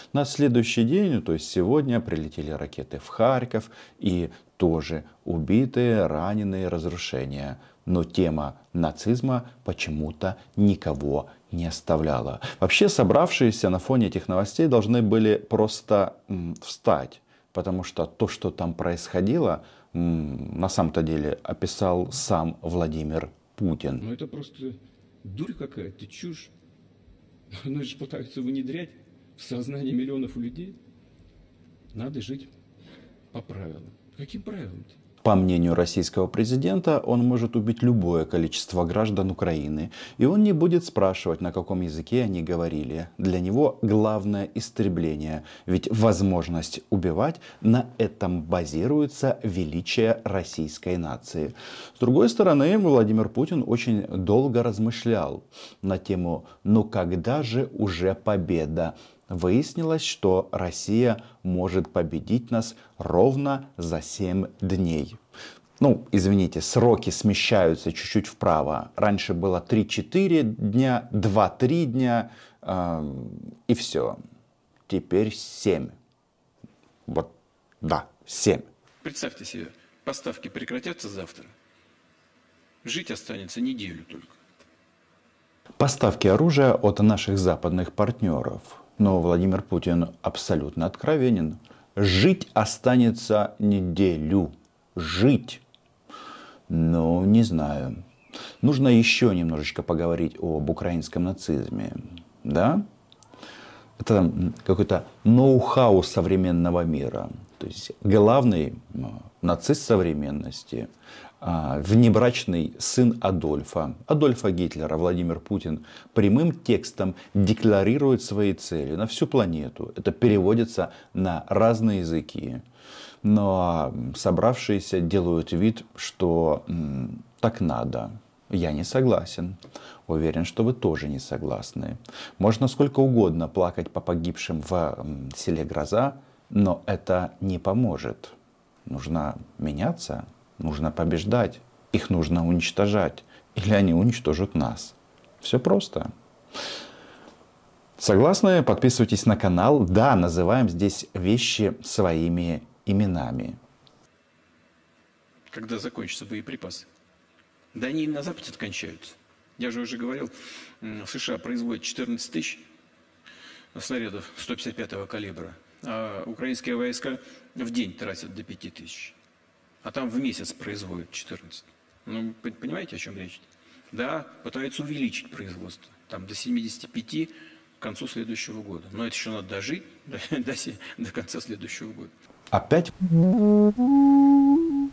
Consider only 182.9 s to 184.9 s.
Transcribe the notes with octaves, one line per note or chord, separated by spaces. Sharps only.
F#3
E3
F#3
B3
G#3
B3
C#4
E4
C#4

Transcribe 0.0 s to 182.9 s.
На следующий день, то есть сегодня, прилетели ракеты в Харьков и тоже убитые, раненые, разрушения. Но тема нацизма почему-то никого не оставляла. Вообще собравшиеся на фоне этих новостей должны были просто встать потому что то, что там происходило, на самом-то деле описал сам Владимир Путин. Ну это просто дурь какая-то, чушь. Они же пытаются внедрять в сознание миллионов людей. Надо жить по правилам. Каким правилам-то? По мнению российского президента, он может убить любое количество граждан Украины, и он не будет спрашивать, на каком языке они говорили. Для него главное истребление, ведь возможность убивать на этом базируется величие российской нации. С другой стороны, Владимир Путин очень долго размышлял на тему «ну когда же уже победа?» Выяснилось, что Россия может победить нас ровно за 7 дней. Ну, извините, сроки смещаются чуть-чуть вправо. Раньше было 3-4 дня, 2-3 дня э, и все. Теперь 7. Вот, да, 7. Представьте себе, поставки прекратятся завтра. Жить останется неделю только. Поставки оружия от наших западных партнеров но Владимир Путин абсолютно откровенен. Жить останется неделю. Жить. Ну, не знаю. Нужно еще немножечко поговорить об украинском нацизме. Да? Это какой-то ноу-хау современного мира. То есть главный нацист современности а, внебрачный сын Адольфа, Адольфа Гитлера, Владимир Путин, прямым текстом декларирует свои цели на всю планету. Это переводится на разные языки. Но собравшиеся делают вид, что так надо. Я не согласен. Уверен, что вы тоже не согласны. Можно сколько угодно плакать по погибшим в селе Гроза, но это не поможет. Нужно меняться, нужно побеждать, их нужно уничтожать, или они уничтожат нас. Все просто. Согласны? Подписывайтесь на канал. Да, называем здесь вещи своими именами. Когда закончатся боеприпасы? Да они на Западе кончаются. Я же уже говорил, США производят 14 тысяч снарядов 155-го калибра, а украинские войска в день тратят до 5 тысяч а там в месяц производят 14. Ну, понимаете, о чем речь? Да, пытаются увеличить производство, там до 75 к концу следующего года. Но это еще надо дожить до, до, до конца следующего года. Опять